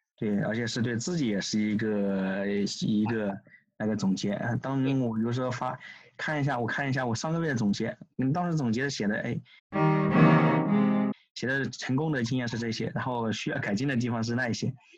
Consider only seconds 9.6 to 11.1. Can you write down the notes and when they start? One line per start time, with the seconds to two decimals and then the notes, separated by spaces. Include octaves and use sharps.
9.72 D#3 G3
10.11 C3 D#3 E3 F#3 A#3 C#4
10.66 C3 G#3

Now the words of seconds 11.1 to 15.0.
写的成功的经验是这些，然后需要改进的地方是那一些，